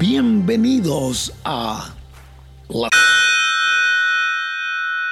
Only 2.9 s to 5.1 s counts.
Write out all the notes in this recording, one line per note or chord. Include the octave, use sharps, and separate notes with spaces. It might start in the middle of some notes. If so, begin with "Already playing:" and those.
E6 F#6 G6 A#6 D#7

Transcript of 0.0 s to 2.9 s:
Bienvenidos a la